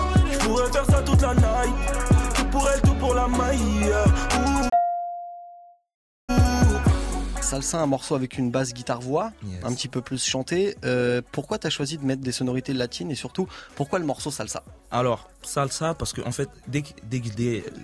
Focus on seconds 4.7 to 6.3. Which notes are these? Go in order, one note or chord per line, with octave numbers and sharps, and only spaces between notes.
F5